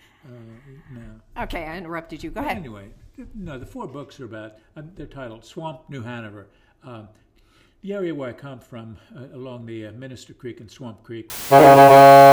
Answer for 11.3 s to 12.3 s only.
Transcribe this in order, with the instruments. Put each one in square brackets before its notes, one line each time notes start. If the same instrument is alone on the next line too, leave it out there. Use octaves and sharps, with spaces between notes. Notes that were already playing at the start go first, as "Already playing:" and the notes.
[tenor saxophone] C#3
D#3
C#3
C#3
C#3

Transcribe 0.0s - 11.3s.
Uh, no. Okay, I interrupted you. Go ahead. Anyway, no, the four books are about. Um, they're titled Swamp, New Hanover. Um, the area where I come from, uh, along the uh, Minister Creek and Swamp Creek,